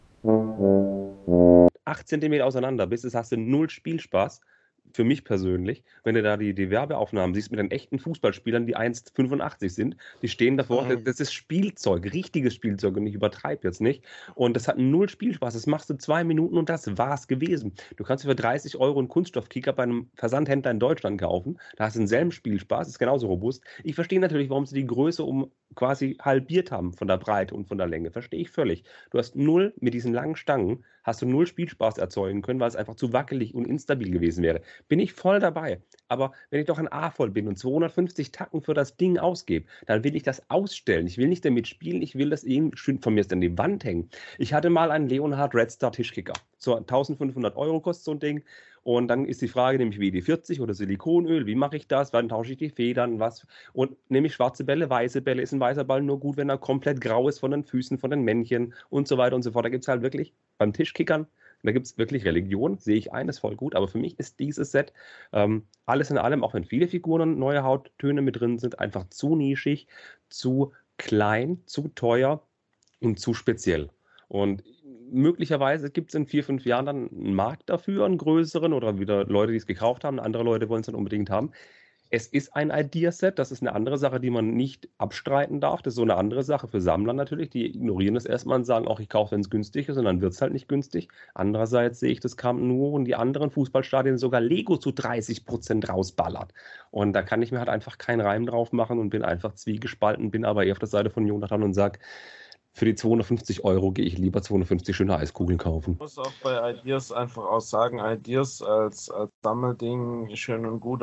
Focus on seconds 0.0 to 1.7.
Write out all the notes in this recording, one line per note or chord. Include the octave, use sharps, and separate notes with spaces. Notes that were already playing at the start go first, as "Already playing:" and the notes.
A2
G2
F2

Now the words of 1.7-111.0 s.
8 cm auseinander bist, hast du null Spielspaß. Für mich persönlich, wenn du da die, die Werbeaufnahmen siehst mit den echten Fußballspielern, die 1,85 sind, die stehen davor, Mhm. das ist Spielzeug, richtiges Spielzeug und ich übertreibe jetzt nicht. Und das hat null Spielspaß. Das machst du zwei Minuten und das war's gewesen. Du kannst für 30 Euro einen Kunststoffkicker bei einem Versandhändler in Deutschland kaufen. Da hast du denselben Spielspaß, ist genauso robust. Ich verstehe natürlich, warum sie die Größe um quasi halbiert haben von der Breite und von der Länge. Verstehe ich völlig. Du hast null mit diesen langen Stangen, hast du null Spielspaß erzeugen können, weil es einfach zu wackelig und instabil gewesen wäre. Bin ich voll dabei. Aber wenn ich doch ein A voll bin und 250 Tacken für das Ding ausgebe, dann will ich das ausstellen. Ich will nicht damit spielen, ich will das irgendwie schön von mir an die Wand hängen. Ich hatte mal einen Leonhard Red Star Tischkicker. So 1500 Euro kostet so ein Ding. Und dann ist die Frage, nehme ich WD-40 oder Silikonöl? Wie mache ich das? Wann tausche ich die Federn? Was? Und nehme ich schwarze Bälle, weiße Bälle? Ist ein weißer Ball nur gut, wenn er komplett grau ist von den Füßen, von den Männchen und so weiter und so fort. Da gibt es halt wirklich beim Tischkickern, da gibt es wirklich Religion, sehe ich ein, ist voll gut. Aber für mich ist dieses Set ähm, alles in allem, auch wenn viele Figuren und neue Hauttöne mit drin sind, einfach zu nischig, zu klein, zu teuer und zu speziell. Und möglicherweise gibt es in vier, fünf Jahren dann einen Markt dafür, einen größeren oder wieder Leute, die es gekauft haben, andere Leute wollen es dann unbedingt haben. Es ist ein Ideaset, das ist eine andere Sache, die man nicht abstreiten darf. Das ist so eine andere Sache für Sammler natürlich. Die ignorieren das erstmal und sagen, auch ich kaufe, wenn es günstig ist, und dann wird es halt nicht günstig. Andererseits sehe ich das Camp Nou und die anderen Fußballstadien sogar Lego zu 30 Prozent rausballert. Und da kann ich mir halt einfach keinen Reim drauf machen und bin einfach zwiegespalten, bin aber eher auf der Seite von Jonathan und sage, für die 250 Euro gehe ich lieber 250 schöne Eiskugeln kaufen. Ich muss auch bei Ideas einfach auch sagen, Ideas als, als Sammelding schön und gut,